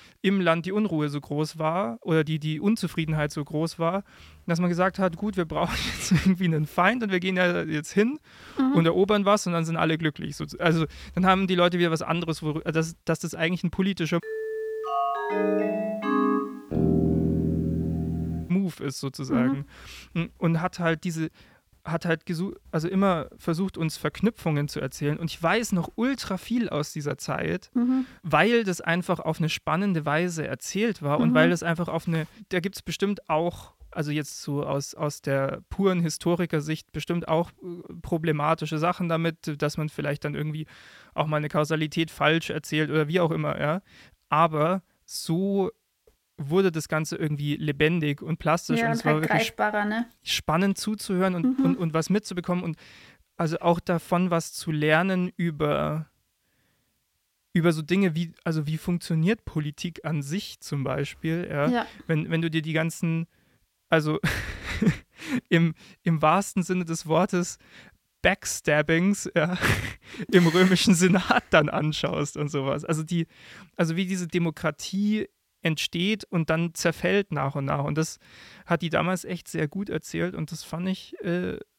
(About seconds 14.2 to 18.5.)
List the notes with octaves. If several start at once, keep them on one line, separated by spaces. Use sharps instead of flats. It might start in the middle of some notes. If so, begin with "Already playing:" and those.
A4
F5 F#5 C#6 D#6
G#4 A#5
G3 D#4 F#4 G#4 A4 D#5
F#3 G#3 E5
G#3 C4 D4 G#4 C#6 D#6
E1 D#2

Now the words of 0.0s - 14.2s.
im Land die Unruhe so groß war oder die, die Unzufriedenheit so groß war, dass man gesagt hat, gut, wir brauchen jetzt irgendwie einen Feind und wir gehen ja jetzt hin mhm. und erobern was und dann sind alle glücklich. Also dann haben die Leute wieder was anderes, wo, dass, dass das eigentlich ein politischer